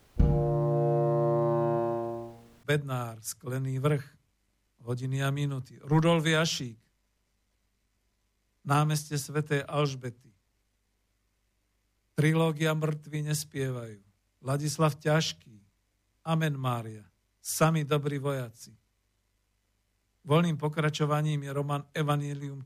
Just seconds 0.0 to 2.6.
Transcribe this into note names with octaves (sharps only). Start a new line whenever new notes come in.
A#2 D3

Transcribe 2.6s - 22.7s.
Bednár, Sklený vrch, Hodiny a minúty. Rudolf Jašík, námestie svätej Alžbety. Trilógia mŕtvi nespievajú. Ladislav Ťažký, Amen Mária, sami dobrí vojaci. Voľným pokračovaním je roman Evangelium